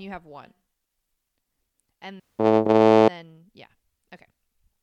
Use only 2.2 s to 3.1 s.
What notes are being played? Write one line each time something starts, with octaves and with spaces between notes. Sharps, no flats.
A2
A2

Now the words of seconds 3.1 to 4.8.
then yeah, okay.